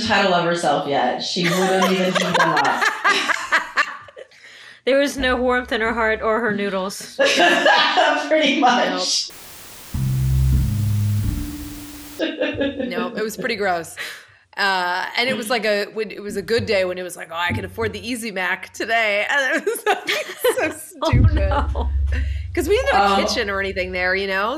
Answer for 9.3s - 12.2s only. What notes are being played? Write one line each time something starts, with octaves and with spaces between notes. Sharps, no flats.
C2
G#2 D3
D4 D#4